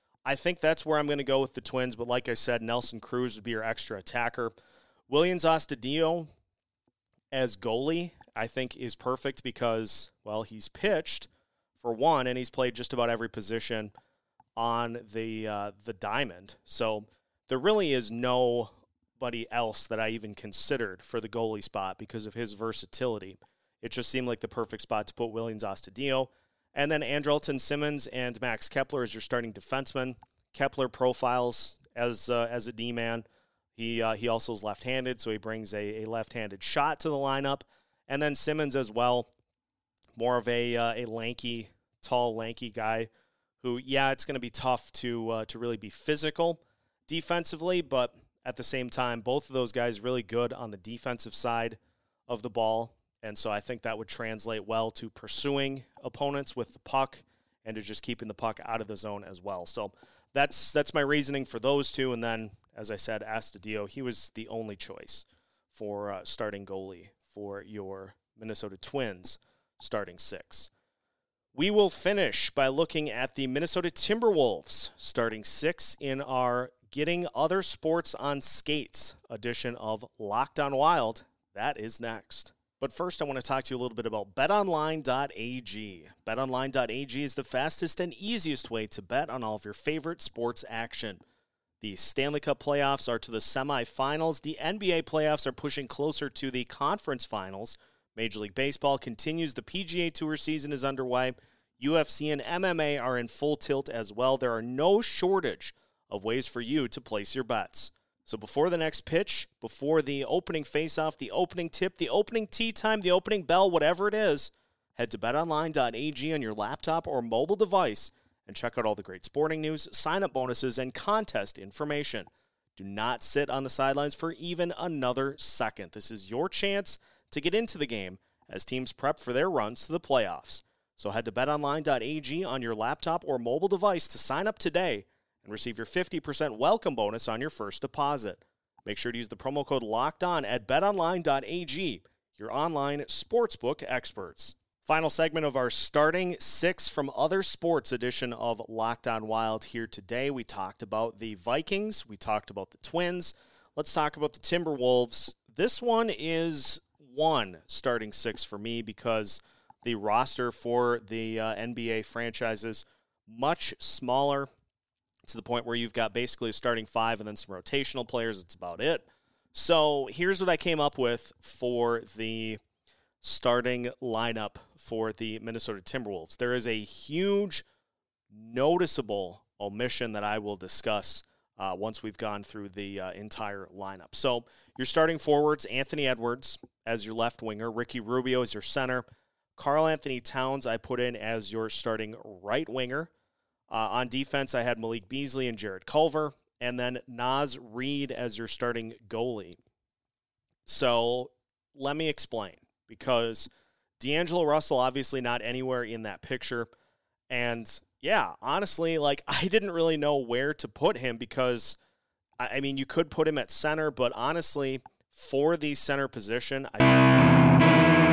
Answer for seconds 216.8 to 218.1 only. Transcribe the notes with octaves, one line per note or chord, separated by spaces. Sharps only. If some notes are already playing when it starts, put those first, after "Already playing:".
Already playing: C3 E4
E2
D#3 E4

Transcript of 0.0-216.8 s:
I think that's where I'm going to go with the Twins. But like I said, Nelson Cruz would be your extra attacker. Williams Astudillo as goalie, I think, is perfect because, well, he's pitched– for one, and he's played just about every position on the uh, the diamond. So there really is nobody else that I even considered for the goalie spot because of his versatility. It just seemed like the perfect spot to put Williams Astudillo. And then Andrelton Simmons and Max Kepler as your starting defenseman. Kepler profiles as uh, as a D man. He uh, he also is left handed, so he brings a, a left handed shot to the lineup. And then Simmons as well, more of a uh, a lanky, tall, lanky guy who, yeah, it's going to be tough to uh, to really be physical defensively, but at the same time, both of those guys really good on the defensive side of the ball. And so I think that would translate well to pursuing opponents with the puck and to just keeping the puck out of the zone as well. So that's that's my reasoning for those two. And then, as I said, Astudillo, he was the only choice for uh, starting goalie for your Minnesota Twins starting six. We will finish by looking at the Minnesota Timberwolves starting six in our Getting Other Sports on Skates edition of Locked on Wild. That is next. But first, I want to talk to you a little bit about betonline.ag. Betonline.ag is the fastest and easiest way to bet on all of your favorite sports action. The Stanley Cup playoffs are to the semifinals. The NBA playoffs are pushing closer to the conference finals. Major League Baseball continues. The PGA Tour season is underway. UFC and MMA are in full tilt as well. There are no shortage of ways for you to place your bets. So before the next pitch, before the opening faceoff, the opening tip, the opening tee time, the opening bell, whatever it is, head to betonline.ag on your laptop or mobile device and check out all the great sporting news, sign up bonuses, and contest information. Do not sit on the sidelines for even another second. This is your chance to get into the game as teams prep for their runs to the playoffs. So head to betonline.ag on your laptop or mobile device to sign up today and receive your 50% welcome bonus on your first deposit. Make sure to use the promo code locked on at betonline.ag, your online sportsbook experts. Final segment of our starting six from other sports edition of Locked On Wild here today. We talked about the Vikings, we talked about the Twins. Let's talk about the Timberwolves. This one is one starting six for me because the roster for the uh, NBA franchises much smaller to the point where you've got basically a starting five and then some rotational players. That's about it. So here's what I came up with for the starting lineup for the Minnesota Timberwolves. There is a huge, noticeable omission that I will discuss uh, once we've gone through the uh, entire lineup. So your starting forwards, Anthony Edwards as your left winger, Ricky Rubio as your center, Karl-Anthony Towns I put in as your starting right winger. Uh, on defense, I had Malik Beasley and Jarrett Culver, and then Naz Reid as your starting goalie. So let me explain because D'Angelo Russell obviously not anywhere in that picture, and yeah, honestly, like I didn't really know where to put him because I mean you could put him at center, but honestly, for the center position, I